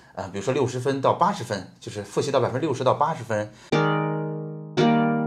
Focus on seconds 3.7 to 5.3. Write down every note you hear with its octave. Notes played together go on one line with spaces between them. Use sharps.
D#3 G#3 A#4 D5
D#3 G3 A#3 A#4 D5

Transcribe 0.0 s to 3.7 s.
呃，比如说六十分到八十分，就是复习到百分之六十到八十分